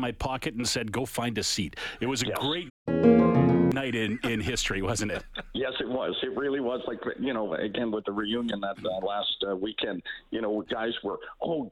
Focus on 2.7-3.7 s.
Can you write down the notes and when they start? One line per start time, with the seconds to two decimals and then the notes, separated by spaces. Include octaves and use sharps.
2.88 E2 C#4
3.03 A#3
3.19 F3
3.34 F2 C#3
3.49 C#3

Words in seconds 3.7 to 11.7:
night in, in history, wasn't it? Yes, it was. It really was. Like you know, again with the reunion that uh, last uh, weekend, you know, guys were, oh